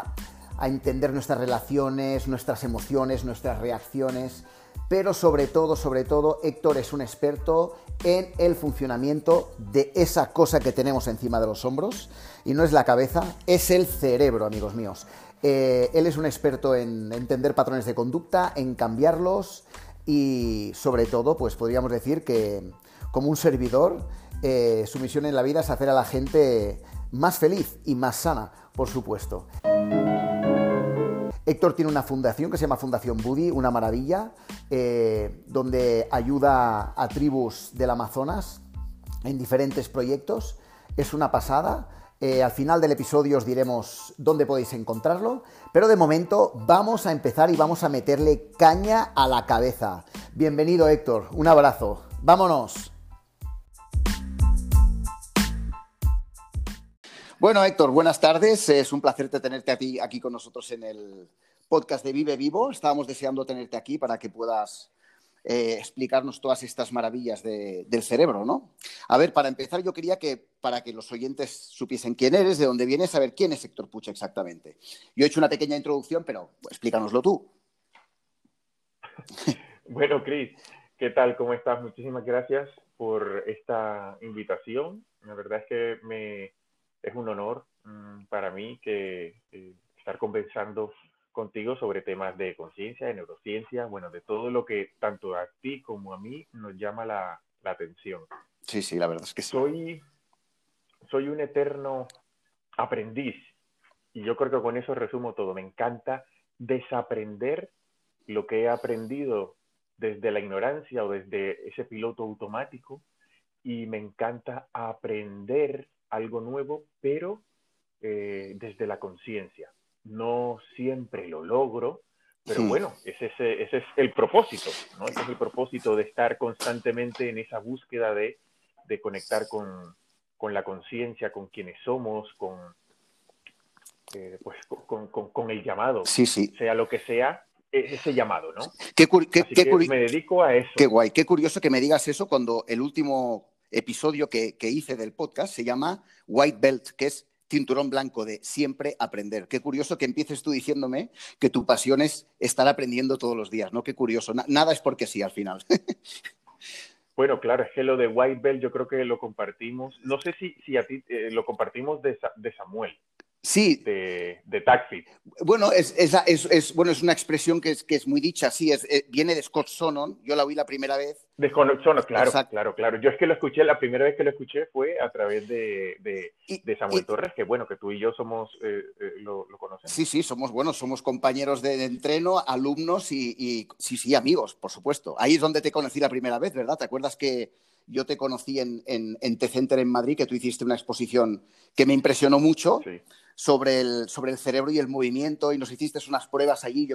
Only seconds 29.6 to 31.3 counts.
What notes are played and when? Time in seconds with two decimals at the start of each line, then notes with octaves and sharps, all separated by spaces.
29.64 G#2 D#5
29.91 D#3 G#3 C#4 E4 E5
30.07 F#5
30.16 G#2 E5
30.30 F#5
30.43 D#3 G#3 C#4 E4 C#5
30.56 C#5
30.69 C#3 C5
30.95 G#3 C4 E4 A4